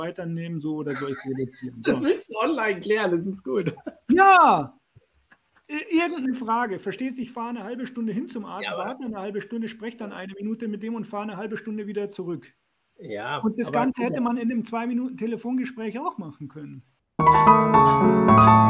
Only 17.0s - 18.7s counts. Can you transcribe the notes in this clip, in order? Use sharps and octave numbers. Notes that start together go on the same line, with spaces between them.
D#3 C#6
B5
A5 C#6
A3 B5 D#6
C#3 A5 C#6
F#3 A3
A2 C#6
D#6
A5 C#6